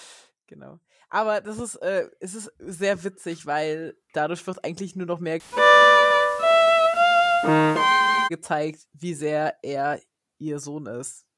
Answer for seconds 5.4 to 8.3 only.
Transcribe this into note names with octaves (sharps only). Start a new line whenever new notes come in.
B4 D5
E5
F5
D#3
G5 C6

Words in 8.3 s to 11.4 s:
gezeigt, wie sehr er ihr Sohn ist.